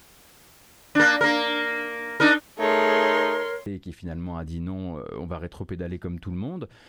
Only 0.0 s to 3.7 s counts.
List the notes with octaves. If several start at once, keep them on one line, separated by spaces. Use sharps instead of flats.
A#3 D4
A#3 A#4
D4 D#4 A#4
A3 D#4 G#4 A#4 C#5 C6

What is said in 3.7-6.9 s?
et qui finalement a dit non, on va rétro-pédaler comme tout le monde.